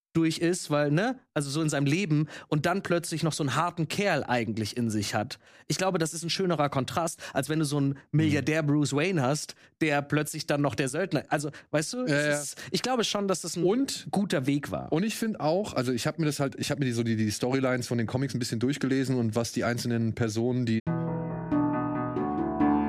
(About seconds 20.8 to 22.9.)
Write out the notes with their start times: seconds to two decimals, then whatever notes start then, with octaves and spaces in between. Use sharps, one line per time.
20.87 B2 E3
21.07 B1
21.30 B1
21.51 B2 D4
21.73 B2
21.95 B2
22.16 D2 F#4
22.38 D2 E4
22.60 D2 D4